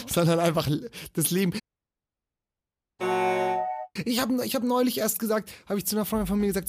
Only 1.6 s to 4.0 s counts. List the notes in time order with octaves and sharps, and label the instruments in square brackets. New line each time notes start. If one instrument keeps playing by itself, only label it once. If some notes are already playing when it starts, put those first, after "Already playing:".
[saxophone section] A#2 F#3 [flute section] D#5 F#5 A5